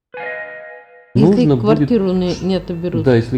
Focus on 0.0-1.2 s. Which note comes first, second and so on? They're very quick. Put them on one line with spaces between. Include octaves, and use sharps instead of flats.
B4 G#5 F5 D5 D#5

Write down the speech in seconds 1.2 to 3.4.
Если нужно будет... квартиру не, не отоберут. Да, если